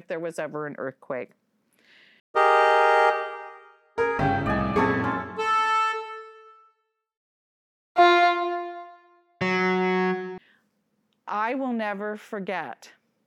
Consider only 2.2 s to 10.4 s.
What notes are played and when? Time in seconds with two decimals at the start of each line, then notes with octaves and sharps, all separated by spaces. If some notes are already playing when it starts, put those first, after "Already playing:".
2.35 G4 G#4 A#4 D#5
3.98 G#4 A#4
4.19 G1 C#3 C#4 E5 G5
4.46 C2 A2 D5 D#5 G#5
4.76 F#2 A#2 C4 E4 G#4 A4 A5 C#6
5.04 C#4 C6
5.38 A4
7.98 F4 F5
9.41 F#3